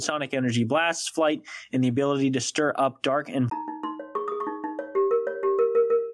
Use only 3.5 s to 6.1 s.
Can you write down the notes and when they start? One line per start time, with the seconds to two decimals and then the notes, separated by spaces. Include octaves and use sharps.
3.51 D#4 A#5
3.68 D#4
3.83 D#4 C6
4.00 C#5
4.15 G#4 C#6
4.28 G#4 D#6
4.40 C#6
4.47 D#4
4.64 D#4
4.79 C#5
4.95 G4
5.11 A#4
5.27 C#5
5.43 G4
5.59 A#4
5.75 A#4
5.90 A#4